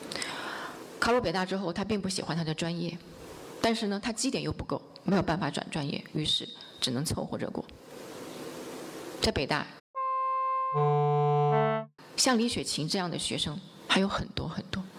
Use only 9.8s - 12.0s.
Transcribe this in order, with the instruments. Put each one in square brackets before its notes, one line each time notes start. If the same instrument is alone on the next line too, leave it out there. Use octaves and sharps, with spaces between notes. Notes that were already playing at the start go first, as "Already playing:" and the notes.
[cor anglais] C5
[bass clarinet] D3
[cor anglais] A3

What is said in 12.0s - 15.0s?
像李雪琴这样的学生还有很多很多，